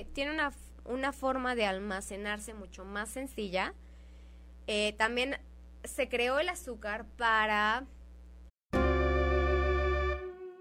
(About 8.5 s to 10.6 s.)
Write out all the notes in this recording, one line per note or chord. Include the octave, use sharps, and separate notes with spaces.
C#2 C4 F4 F#4 D5